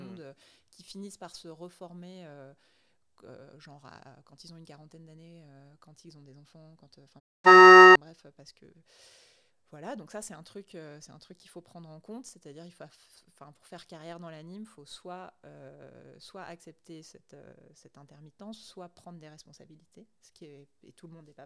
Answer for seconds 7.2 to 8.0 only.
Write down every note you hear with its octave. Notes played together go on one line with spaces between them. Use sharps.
F#3 A#5